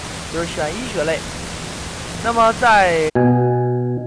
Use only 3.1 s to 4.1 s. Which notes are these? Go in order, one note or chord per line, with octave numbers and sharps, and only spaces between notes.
B2 G#5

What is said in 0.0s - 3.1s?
就是选医学类。那么在